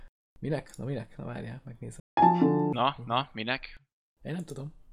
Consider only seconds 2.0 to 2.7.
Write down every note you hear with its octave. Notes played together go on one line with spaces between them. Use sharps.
G#5
F3 A5
D3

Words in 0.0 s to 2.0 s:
Minek? Na minek? Na várjál, megnézem.